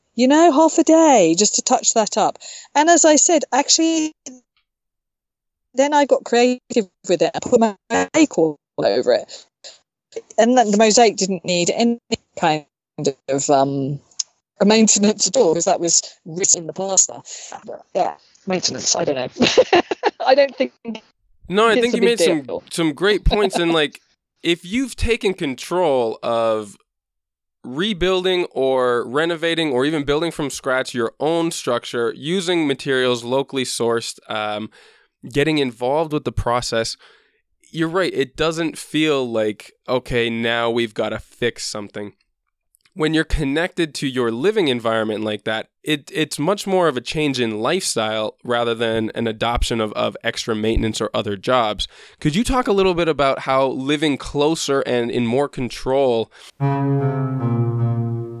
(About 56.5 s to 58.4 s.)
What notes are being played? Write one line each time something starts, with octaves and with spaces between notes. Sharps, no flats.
C#3
C3
A#2
A#2